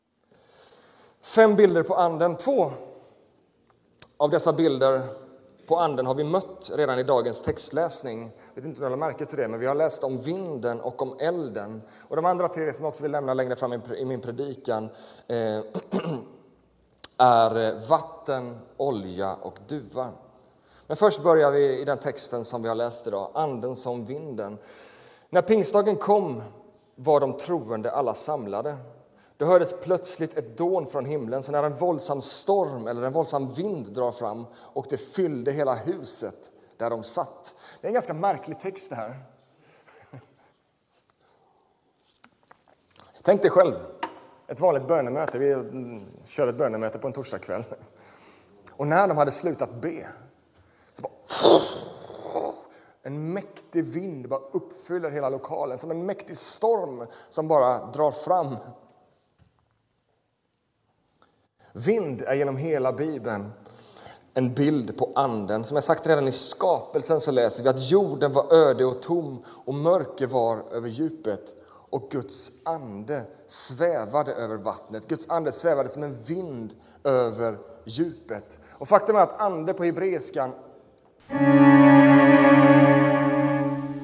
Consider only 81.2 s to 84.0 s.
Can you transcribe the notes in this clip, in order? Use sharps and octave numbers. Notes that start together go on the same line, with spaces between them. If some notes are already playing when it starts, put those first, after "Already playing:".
C#3 C#4 D4